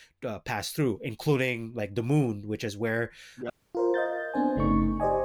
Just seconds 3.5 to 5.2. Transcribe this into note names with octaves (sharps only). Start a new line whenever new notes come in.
F4 A#4 C5
D#5 F5 G6 A6
B3 C4 D4 C5 G#5
G1 C#3 A3 D#4 C#6
G4 C5 D5 D#5 G#5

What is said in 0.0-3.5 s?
uh, pass through including like the moon which is where Yeah.